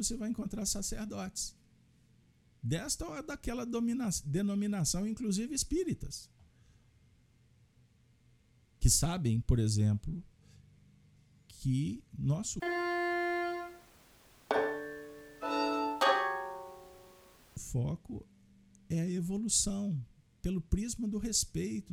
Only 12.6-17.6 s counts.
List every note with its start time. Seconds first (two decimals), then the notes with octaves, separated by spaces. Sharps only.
12.63 F4
14.51 D3 C#5 G6 A6
15.42 A2 D4 B4 E5 A5 A#5 E6
16.01 F#3 G4 G#4 C#5